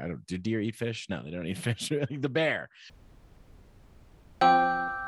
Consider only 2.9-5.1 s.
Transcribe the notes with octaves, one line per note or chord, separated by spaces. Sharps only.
F3 C4 G5 D6 E6 G6